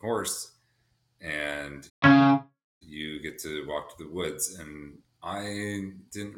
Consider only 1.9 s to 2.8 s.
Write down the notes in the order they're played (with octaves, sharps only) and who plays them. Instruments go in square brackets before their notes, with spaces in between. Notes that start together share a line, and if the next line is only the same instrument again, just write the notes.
[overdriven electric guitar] C#3 [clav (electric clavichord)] C#4